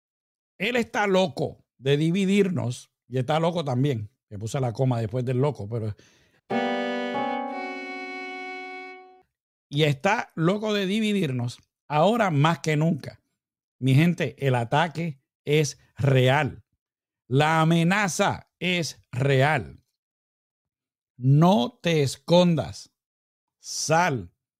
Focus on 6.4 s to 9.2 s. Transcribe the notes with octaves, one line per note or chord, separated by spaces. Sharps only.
G3 A#3 B3
C4 C#4
F#4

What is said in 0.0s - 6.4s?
Él está loco de dividirnos y está loco también. que puse la coma después del loco, pero